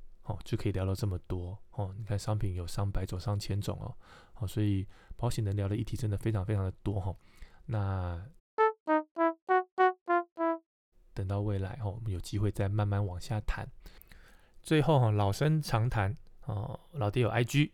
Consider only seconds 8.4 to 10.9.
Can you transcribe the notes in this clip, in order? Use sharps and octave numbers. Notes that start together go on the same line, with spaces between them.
A4
D#4
E4
F#4
F#4
F4
E4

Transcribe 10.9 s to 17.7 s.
等到未来哦，我们有机会再慢慢往下谈。最后哈，老生常谈哦，老爹有 IG